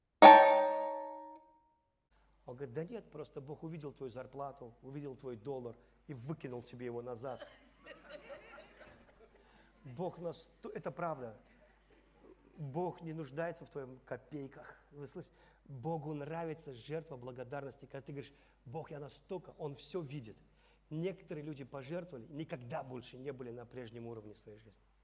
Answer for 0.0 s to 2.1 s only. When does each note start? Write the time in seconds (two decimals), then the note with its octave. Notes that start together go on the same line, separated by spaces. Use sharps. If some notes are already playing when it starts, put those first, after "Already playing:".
0.22 D#4 C#5 G5 A5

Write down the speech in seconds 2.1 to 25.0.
Он говорит, да нет, просто Бог увидел твою зарплату, увидел твой доллар и выкинул тебе его назад. Бог нас, это правда. Бог не нуждается в твоих копейках. Вы слышите? Богу нравится жертва благодарности, когда ты говоришь, Бог, я настолько, Он все видит. Некоторые люди пожертвовали, никогда больше не были на прежнем уровне своей жизни.